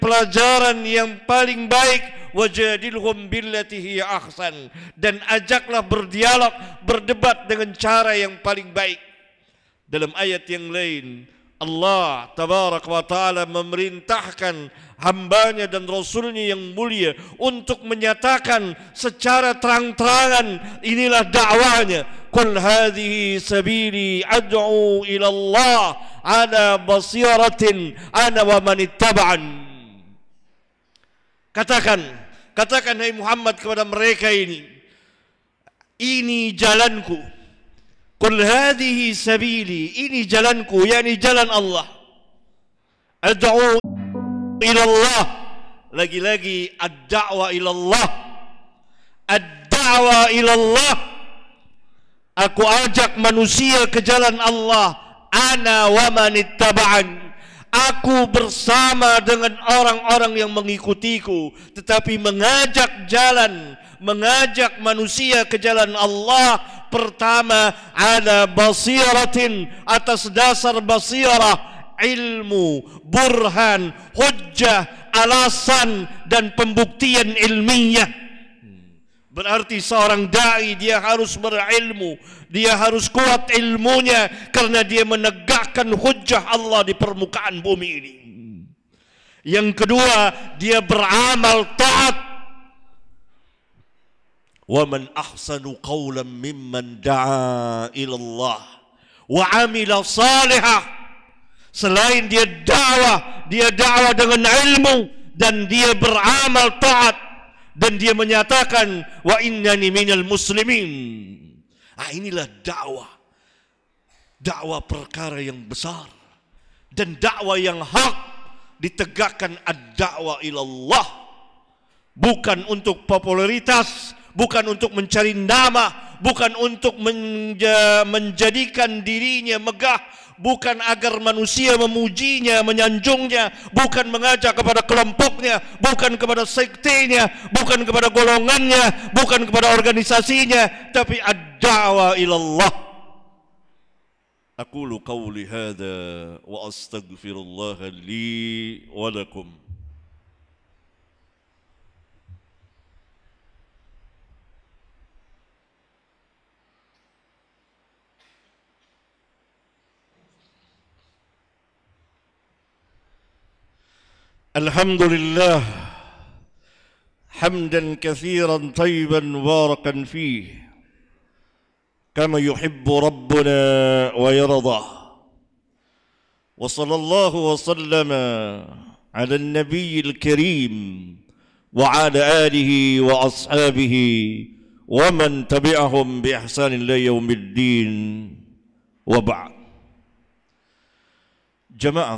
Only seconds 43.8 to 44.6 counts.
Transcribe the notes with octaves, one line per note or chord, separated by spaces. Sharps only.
G2
B3